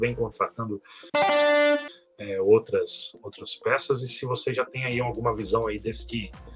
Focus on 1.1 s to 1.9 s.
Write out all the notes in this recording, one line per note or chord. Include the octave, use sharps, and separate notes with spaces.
D4
G4
D4